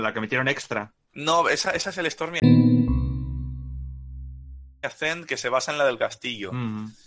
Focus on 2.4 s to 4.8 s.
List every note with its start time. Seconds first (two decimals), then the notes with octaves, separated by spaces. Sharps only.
2.42 A#2 D#3 B3 C4
2.88 C2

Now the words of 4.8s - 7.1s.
Ascent que se basa en la del castillo. Mm.